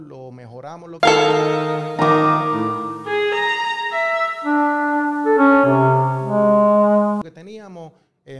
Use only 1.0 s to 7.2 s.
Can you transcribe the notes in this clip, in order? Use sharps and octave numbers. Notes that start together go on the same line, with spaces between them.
D#3 A4 A#4 F5
D#3 A#5 D6
A2
G#4
A#5
E5
D4
A4
C#4
C3
G#3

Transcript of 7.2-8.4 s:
que teníamos, eh,